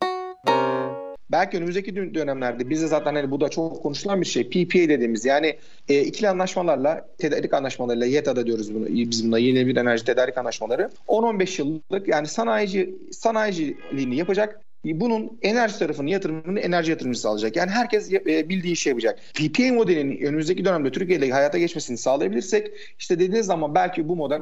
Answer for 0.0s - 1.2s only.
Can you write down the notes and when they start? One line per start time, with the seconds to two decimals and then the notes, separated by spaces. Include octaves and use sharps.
0.02 F#4
0.47 C3 C#4 A#4